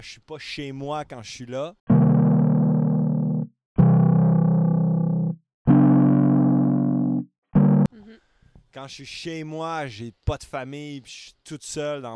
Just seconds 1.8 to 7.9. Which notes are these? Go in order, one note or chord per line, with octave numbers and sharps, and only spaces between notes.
C3 D#3 G3 A#3
C3 E3 G3
C#3 F#3 B3 D4
D3 G3 A#3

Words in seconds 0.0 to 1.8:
Je suis pas chez moi quand je suis là.